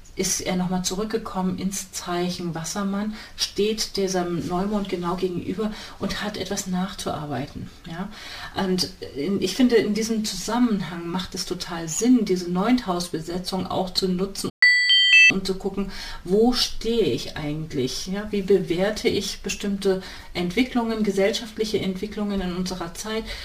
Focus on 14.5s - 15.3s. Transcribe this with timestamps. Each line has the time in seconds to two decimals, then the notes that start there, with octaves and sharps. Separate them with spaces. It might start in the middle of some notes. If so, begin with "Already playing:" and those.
14.62 B6
14.89 G7
15.13 E7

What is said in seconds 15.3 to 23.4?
und zu gucken, wo stehe ich eigentlich? Ja? Wie bewerte ich bestimmte Entwicklungen, gesellschaftliche Entwicklungen in unserer Zeit?